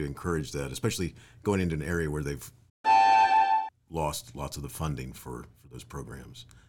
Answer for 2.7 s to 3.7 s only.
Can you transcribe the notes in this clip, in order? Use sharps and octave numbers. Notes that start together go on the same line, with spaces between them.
G5 A5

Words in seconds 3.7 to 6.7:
lost lots of the funding for for those programs.